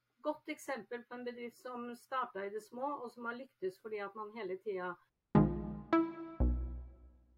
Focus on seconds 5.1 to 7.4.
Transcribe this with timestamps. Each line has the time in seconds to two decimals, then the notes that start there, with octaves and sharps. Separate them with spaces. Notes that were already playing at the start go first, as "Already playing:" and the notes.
5.35 B1 D#3 F3 G#3
5.93 E4
6.40 B1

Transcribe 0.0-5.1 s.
Godt eksempel på en bedrift som starta i det små, og som har lyktes fordi at man hele tida